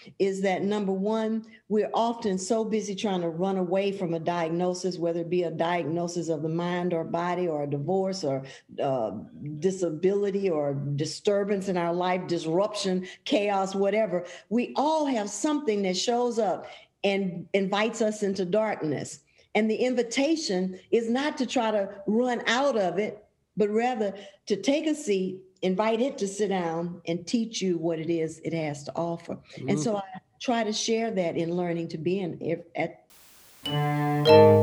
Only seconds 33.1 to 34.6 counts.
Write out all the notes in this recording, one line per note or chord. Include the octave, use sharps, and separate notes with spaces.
D3 F#7
G#2 A#4 D#5 A5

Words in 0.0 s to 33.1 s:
is that number one, we're often so busy trying to run away from a diagnosis, whether it be a diagnosis of the mind or body, or a divorce, or uh, disability, or disturbance in our life, disruption, chaos, whatever. We all have something that shows up and invites us into darkness. And the invitation is not to try to run out of it, but rather to take a seat, invite it to sit down, and teach you what it is it has to offer. And so I try to share that in learning to be. And if, at